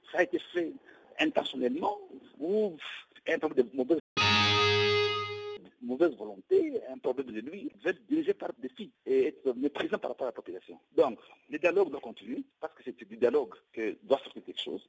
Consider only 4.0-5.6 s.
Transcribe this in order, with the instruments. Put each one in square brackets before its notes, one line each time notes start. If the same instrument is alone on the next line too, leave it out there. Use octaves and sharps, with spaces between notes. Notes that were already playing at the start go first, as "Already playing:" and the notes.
[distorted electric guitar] G#4 A#5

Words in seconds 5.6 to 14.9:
mauvaise, volonté, un problème de lui, veut dirigé par des filles et être méprisant par rapport à la population. Donc, le dialogue doit continuer parce que c'est du dialogue que doit sortir quelque chose,